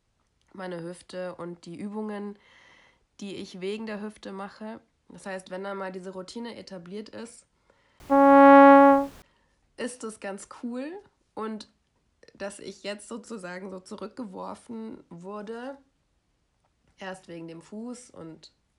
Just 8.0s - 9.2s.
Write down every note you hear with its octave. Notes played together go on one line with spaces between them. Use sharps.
C#4